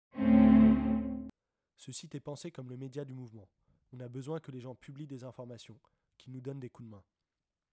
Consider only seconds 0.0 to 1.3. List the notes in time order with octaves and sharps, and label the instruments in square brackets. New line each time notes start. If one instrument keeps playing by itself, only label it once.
[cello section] D2 A2 A3 C4 C#4